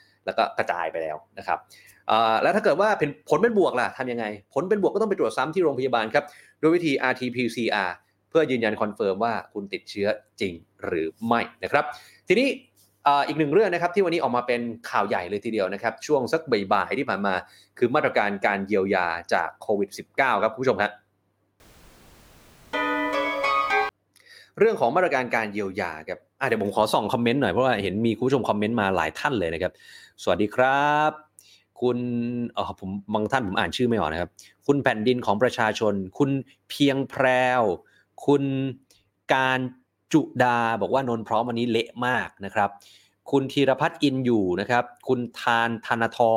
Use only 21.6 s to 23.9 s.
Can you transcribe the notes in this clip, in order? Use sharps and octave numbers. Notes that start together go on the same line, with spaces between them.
D4 B4 D#5
C#5 E5 D6
B5 C#6 D#6
G4 G#4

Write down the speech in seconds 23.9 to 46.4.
เรื่องของมาตรการการเยียวยาครับ เดี๋ยวผมขอส่อง comment หน่อยเพราะว่าเห็นมีคุณผู้ชม comment มาหลายท่านเลยนะครับ สวัสดีครับคุณเออผมบางท่านผมอ่านชื่อไม่ออกนะครับคุณแผ่นดินของประชาชน คุณเพียงแพรวคุณการจุดาบอกว่านนพร้อมวันนี้เละมากนะครับคุณธีรพัฒน์อินอยู่นะครับ คุณทานธนาธ